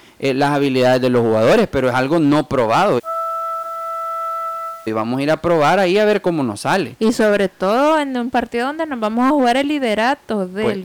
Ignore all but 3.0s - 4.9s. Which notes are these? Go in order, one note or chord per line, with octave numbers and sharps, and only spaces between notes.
E5
E5